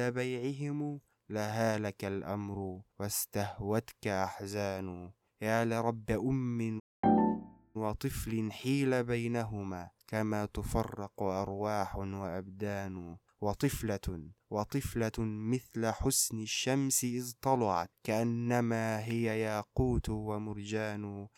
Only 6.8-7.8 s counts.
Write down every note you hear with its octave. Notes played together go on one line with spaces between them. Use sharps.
A1 A2 F#3 B3 D4 G5
A5